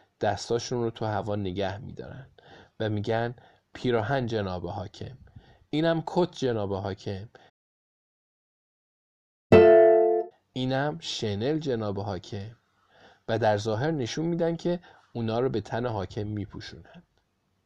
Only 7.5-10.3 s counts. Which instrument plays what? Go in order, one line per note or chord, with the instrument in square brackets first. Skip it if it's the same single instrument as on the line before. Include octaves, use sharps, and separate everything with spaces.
[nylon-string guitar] F4 A4 E5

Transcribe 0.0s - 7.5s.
دستاشون رو تو هوا نگه میدارن و میگن پیراهن جناب حاکم. اینم کت جناب حاکم.